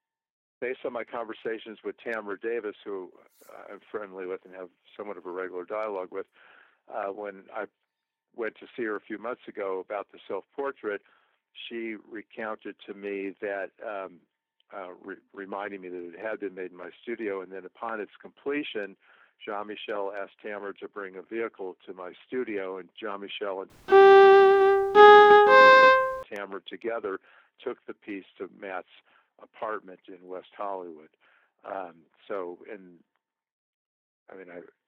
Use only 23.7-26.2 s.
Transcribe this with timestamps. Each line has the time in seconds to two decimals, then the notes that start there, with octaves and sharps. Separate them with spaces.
23.90 G4
24.97 G#4
25.49 C5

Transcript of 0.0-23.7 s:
based on my conversations with Tamara Davis, who I'm friendly with and have somewhat of a regular dialogue with, uh, when I went to see her a few months ago about the self portrait, she recounted to me that, um, uh, re- reminding me that it had been made in my studio, and then upon its completion, Jean Michel asked Tamara to bring a vehicle to my studio, and Jean Michel and